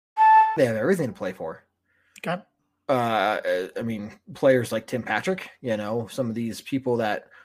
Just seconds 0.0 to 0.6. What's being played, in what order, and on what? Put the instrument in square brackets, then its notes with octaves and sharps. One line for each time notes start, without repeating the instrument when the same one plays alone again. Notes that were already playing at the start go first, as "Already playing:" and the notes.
[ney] A5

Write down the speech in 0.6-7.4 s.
they have everything to play for. Okay. Uh, I mean, players like Tim Patrick, you know, some of these people that